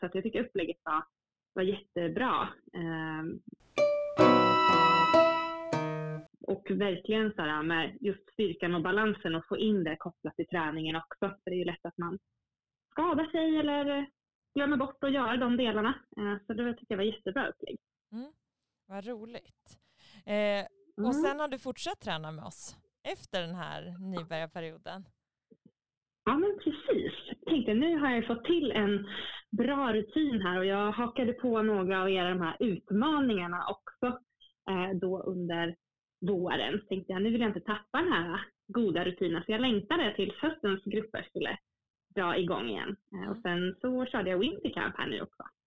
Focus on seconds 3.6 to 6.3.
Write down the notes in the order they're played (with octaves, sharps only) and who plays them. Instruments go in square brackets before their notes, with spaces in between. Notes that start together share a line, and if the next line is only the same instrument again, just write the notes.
[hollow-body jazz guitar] D5
[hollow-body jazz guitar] A#2 F#3 B3 [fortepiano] D#4 F#4 C5 [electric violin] B5 E6
[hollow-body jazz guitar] F#2 E3
[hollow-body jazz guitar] E4 [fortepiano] E5
[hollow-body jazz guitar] D#3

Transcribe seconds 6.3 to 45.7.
och verkligen så här med just styrkan och balansen och få in det kopplat till träningen också. För det är ju lätt att man skadar sig eller glömmer bort att göra de delarna. Ehm, Så det tycker jag var jättebra upplägg. Mm. Vad roligt. Eh, och Mm. sen har du fortsatt träna med oss efter den här nybörjarperioden. Ja, men precis. Jag tänkte nu har jag fått till en bra rutin här och jag hakade på några av era de här utmaningarna också eh, då under våren. Så tänkte jag nu vill jag inte tappa den här goda rutinen så jag längtade till höstens grupper skulle dra igång igen. Eh, och sen så körde jag Wintercamp här nu också.